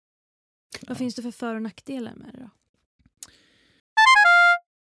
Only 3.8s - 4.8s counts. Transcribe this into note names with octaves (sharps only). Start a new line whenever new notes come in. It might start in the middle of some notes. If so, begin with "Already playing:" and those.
A5
C6
G#5
F5